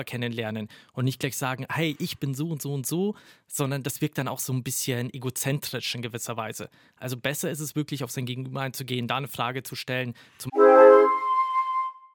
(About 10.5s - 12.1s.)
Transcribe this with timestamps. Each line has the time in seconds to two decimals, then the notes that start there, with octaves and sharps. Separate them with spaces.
10.53 C#4 E4 G#4 C5 G5
10.64 G5
10.75 A5
10.87 C6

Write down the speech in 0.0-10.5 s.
kennenlernen und nicht gleich sagen, hey, ich bin so und so und so, sondern das wirkt dann auch so ein bisschen egozentrisch in gewisser Weise. Also besser ist es wirklich, auf sein Gegenüber einzugehen, da eine Frage zu stellen, zum